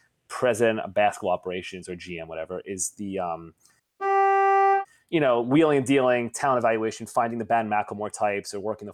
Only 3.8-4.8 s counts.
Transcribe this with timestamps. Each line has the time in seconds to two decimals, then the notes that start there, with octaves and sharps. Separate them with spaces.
4.01 G4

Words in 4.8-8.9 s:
you know, wheeling and dealing, talent evaluation, finding the Ben McLemore types or working the